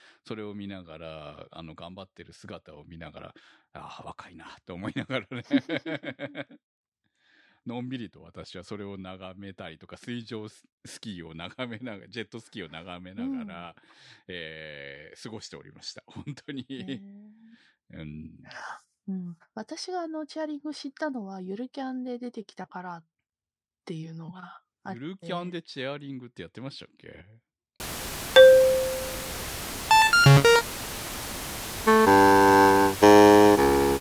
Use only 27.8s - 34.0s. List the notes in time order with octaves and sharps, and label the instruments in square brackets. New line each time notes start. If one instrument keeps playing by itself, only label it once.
[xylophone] C5
[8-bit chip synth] A5
F6
C#3
A#4
[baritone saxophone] A3
G2
G#2
C#2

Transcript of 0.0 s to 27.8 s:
それを見ながら、あの、頑張ってる姿を見ながら、ああ、若いな、と思いながらね。のんびりと私はそれを眺めたりとか、水上ススキーを眺めながら、ジェットスキーを眺めながら、えー過ごしておりました。本当に。へうん。ーうん、私があの、チアリング知ったのは、ゆるキャンで出てきたからっていうのがあって。ゆるキャンでチェアリングってやってましたっけ？